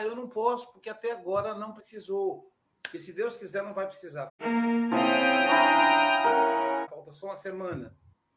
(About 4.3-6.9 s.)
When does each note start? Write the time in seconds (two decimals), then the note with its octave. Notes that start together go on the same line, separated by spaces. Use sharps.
4.41 A#3 A#4
4.91 C#3 F3 C4 E4 G5 D#6 F6
5.48 C#4 D4 E4 A#5
6.24 C#4 A#4 F#5